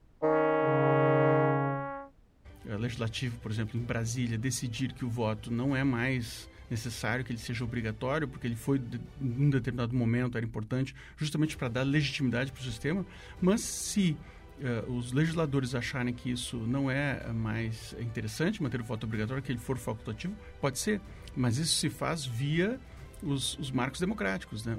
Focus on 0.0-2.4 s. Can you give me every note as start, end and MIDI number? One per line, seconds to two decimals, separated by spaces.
0.23 1.78 51
0.23 2.06 61
0.63 1.85 49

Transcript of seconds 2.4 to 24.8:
legislativo, por exemplo, em Brasília, decidir que o voto não é mais necessário que ele seja obrigatório, porque ele foi, em um determinado momento, era importante, justamente para dar legitimidade para o sistema, mas se uh, os legisladores acharem que isso não é mais interessante, manter o voto obrigatório, que ele for facultativo, pode ser, mas isso se faz via os, os marcos democráticos, né?